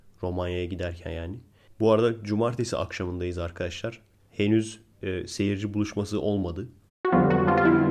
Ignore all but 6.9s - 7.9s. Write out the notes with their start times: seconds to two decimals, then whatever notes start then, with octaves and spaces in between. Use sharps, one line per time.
7.05 F#4
7.12 F2 D3 F3 G3 B3 F4
7.30 F#3 F#4
7.47 F3 F4
7.57 F4
7.65 E4